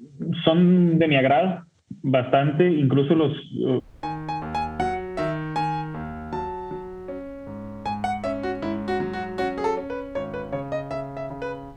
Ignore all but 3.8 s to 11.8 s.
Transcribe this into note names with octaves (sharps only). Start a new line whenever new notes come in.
D#3 G#5
G#5
D#2
G#5
F#3 F#5
D#3 E5
D#3 G#5
D#2
F#3 A5
F#3
C#4
G#2
G#2 G#5
F#5
C#4 E5
F#4
G#2 E4
F#4
F#3
F#4
C#4 F#4
G#4
A4
C#4
B4
G#1 C#5
B4
C#3 C#5
D#5
C#3 E5
E5
C#3
B4